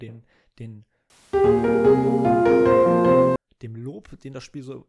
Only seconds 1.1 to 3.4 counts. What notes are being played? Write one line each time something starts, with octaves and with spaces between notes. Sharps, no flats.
G4
A#2 G#4
G3 A#3 A#4
C3 G#4
G3 A#3
A#2 F4
G#3 C4 A#4
A#2 C5
F3 A#3
C3 C5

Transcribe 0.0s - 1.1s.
den, den,